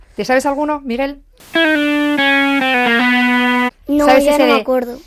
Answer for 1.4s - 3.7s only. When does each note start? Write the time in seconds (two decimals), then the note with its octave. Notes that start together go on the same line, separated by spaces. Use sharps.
1.55 E4
1.65 D#4
1.75 D4
2.18 C#4
2.61 C4
2.74 B3
2.86 A#3
2.99 B3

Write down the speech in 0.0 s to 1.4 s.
¿Te sabes alguno, Miguel?